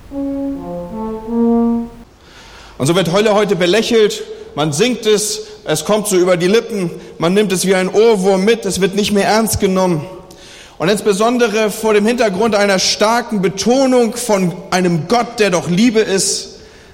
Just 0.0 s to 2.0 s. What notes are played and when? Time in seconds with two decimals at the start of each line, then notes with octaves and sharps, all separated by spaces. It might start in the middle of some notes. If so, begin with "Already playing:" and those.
0.12 C#4
0.55 F3
0.91 A3
1.27 A#3